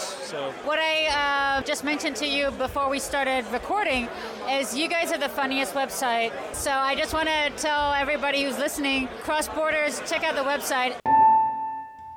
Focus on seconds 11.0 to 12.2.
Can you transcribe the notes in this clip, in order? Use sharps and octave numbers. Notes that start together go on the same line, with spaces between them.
A5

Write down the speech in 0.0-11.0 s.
So What I uh, just mentioned to you before we started recording is you guys are the funniest website. So I just want to tell everybody who's listening, Cross Borders, check out the website.